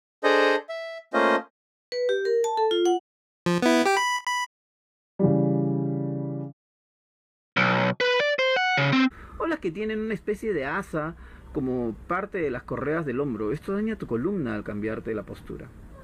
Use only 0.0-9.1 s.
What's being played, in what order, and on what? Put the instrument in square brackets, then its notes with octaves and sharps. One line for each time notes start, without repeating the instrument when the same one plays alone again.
[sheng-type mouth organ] D4 G#4 A4 C5 D#5
E5
A3 A#3 C#4 F4 C5 D#5
[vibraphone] B4
G4
A#4
A5
A4
F4
F#5
[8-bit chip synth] F3
B3 E4
G4 G5
B5
B5
[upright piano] C#3 E3 G3
[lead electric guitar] B1
B4
D5
C5
F#5
C#3
C4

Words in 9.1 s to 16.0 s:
o las que tienen una especie de asa como parte de las correas del hombro. Esto daña tu columna al cambiarte la postura.